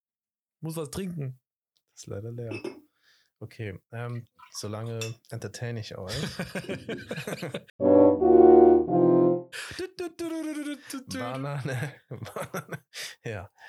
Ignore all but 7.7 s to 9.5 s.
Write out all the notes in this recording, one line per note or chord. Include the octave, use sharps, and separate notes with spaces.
G2 B2 D4 D#4 B4 C#5
D#2 F4 F#4
C3 E3 F3 C4 D#4 F4